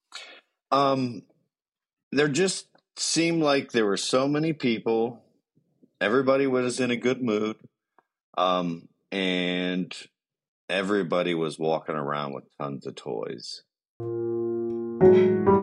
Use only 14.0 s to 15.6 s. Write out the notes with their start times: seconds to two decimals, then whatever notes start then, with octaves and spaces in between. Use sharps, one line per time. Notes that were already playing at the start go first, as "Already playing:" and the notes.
Already playing: A#2
15.01 A2 E3 F#3 G#3 F#4
15.46 G3 G4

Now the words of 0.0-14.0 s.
Um there just seemed like there were so many people. Everybody was in a good mood. Um and everybody was walking around with tons of toys.